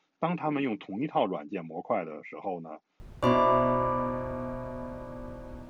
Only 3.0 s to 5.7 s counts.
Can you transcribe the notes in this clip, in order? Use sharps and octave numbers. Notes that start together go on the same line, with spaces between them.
B2 D#4 E4 C5 D5 B5 C6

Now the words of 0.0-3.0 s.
当他们用同一套软件模块的时候呢，